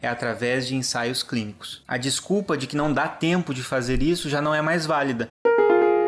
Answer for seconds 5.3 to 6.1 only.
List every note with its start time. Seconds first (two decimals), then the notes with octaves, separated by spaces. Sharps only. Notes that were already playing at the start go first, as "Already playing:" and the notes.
5.45 A#4
5.58 G#4
5.69 F4
5.82 G#4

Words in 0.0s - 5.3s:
É através de ensaios clínicos. A desculpa de que não dá tempo de fazer isso já não é mais válida.